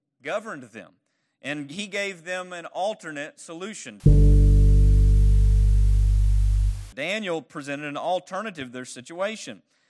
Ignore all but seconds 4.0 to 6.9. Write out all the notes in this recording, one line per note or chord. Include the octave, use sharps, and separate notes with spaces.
G1 D3